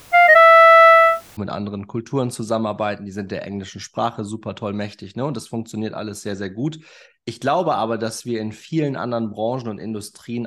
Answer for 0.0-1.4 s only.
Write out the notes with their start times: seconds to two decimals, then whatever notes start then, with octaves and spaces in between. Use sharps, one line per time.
0.13 F5
0.28 D#5
0.35 E5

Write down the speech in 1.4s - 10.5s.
mit anderen Kulturen zusammenarbeiten. Die sind der englischen Sprache super toll mächtig, ne? Und das funktioniert alles sehr, sehr gut. Ich glaube aber, dass wir in vielen anderen Branchen und Industrien